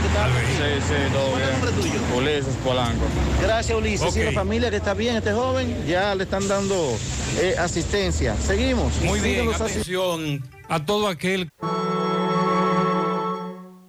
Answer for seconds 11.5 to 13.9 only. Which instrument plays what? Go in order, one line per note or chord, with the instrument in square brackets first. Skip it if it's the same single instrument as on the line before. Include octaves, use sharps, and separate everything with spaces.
[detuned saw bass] E3 [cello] F#3 [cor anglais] A4 [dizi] C#6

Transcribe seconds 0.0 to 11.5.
que estás Sí, sí, todo ¿Cuál es el nombre bien. tuyo? Ulises Polanco. Gracias, Ulises. Sí, Ok. la familia que está bien, este joven, ya le están dando eh, asistencia. Seguimos. Muy bien, atención a todo aquel